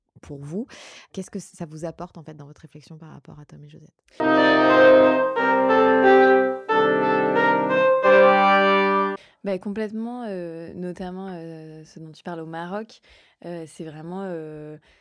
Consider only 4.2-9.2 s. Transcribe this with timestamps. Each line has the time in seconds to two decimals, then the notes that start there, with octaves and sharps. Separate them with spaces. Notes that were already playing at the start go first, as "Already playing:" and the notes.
Already playing: C3 F3 C4 D#4 A#4
4.37 D5
4.69 C5
5.03 C5
5.36 C3 G3 C4 A#4
5.69 A4
6.04 G4
6.69 C3 D#3 G3 D4 A4
7.02 A4
7.35 A#4
7.70 C5
8.03 G3 D4 G4 C5 D5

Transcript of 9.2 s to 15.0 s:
Bah, Complètement, euh, notamment euh, ce dont tu parles au Maroc, euh, c'est vraiment euh,